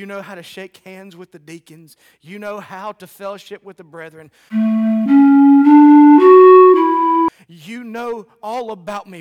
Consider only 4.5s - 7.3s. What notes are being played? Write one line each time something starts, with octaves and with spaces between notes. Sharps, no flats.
A3
C#4
D4
F#4
E4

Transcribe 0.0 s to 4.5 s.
know how to shake hands with the deacons. You know how to fellowship with the brethren.